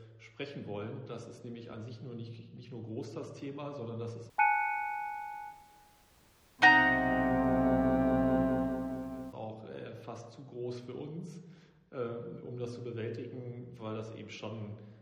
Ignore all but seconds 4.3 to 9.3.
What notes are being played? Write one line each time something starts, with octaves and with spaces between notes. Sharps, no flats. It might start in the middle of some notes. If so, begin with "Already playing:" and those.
G#5 A5 F#6 C#7 D#7
B1 C3 D#4 F#5 A#5